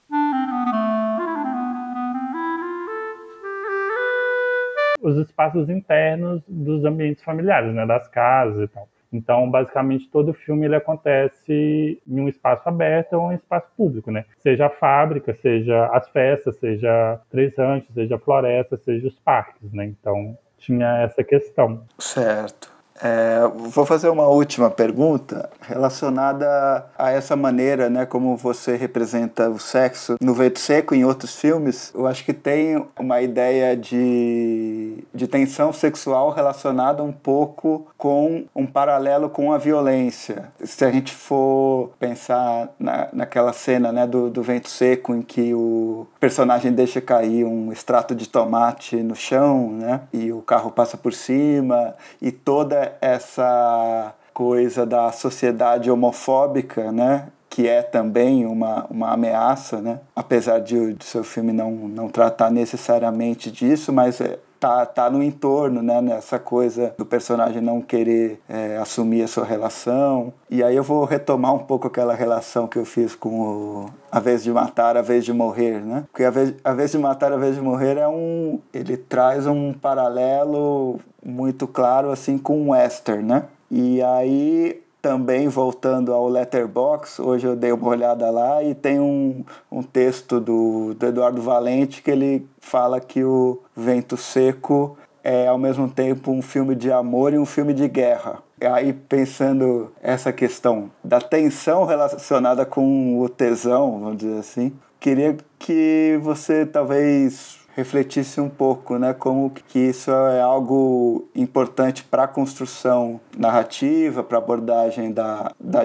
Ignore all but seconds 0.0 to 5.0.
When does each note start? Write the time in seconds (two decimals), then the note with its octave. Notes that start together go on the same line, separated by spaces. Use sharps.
0.12 D4
0.32 C4
0.47 C4
0.52 B3
0.66 B3
0.72 A3
1.19 F4
1.27 E4
1.36 D4
1.44 C4
1.53 B3
1.74 B3
1.94 B3
2.13 C4
2.34 E4
2.57 E4
2.62 F4
2.88 A4
3.42 G4
3.65 A4
3.68 G4
3.90 A4
3.96 B4
4.77 D5